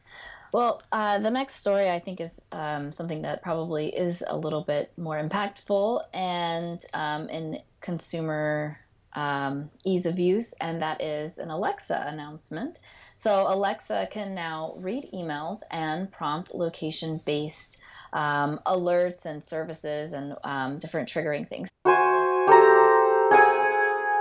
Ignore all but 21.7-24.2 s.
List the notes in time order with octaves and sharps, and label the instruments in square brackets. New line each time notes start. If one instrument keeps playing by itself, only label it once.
[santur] F#4 C5 G#5
G4 A4 C5 A#5
G#4 F#5 G#5 E6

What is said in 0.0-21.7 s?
Well, uh, the next story I think is um, something that probably is a little bit more impactful and um, in consumer um, ease of use, and that is an Alexa announcement. So, Alexa can now read emails and prompt location based um, alerts and services and um, different triggering things.